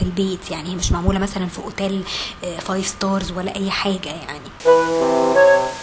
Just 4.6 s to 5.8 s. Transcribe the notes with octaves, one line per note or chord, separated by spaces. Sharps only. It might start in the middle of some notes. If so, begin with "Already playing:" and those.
E3 B4
C3
C3 C#5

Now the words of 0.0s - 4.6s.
البيت يعني مش معمولة مثلا في أوتيل five stars ولا أي حاجة يعني.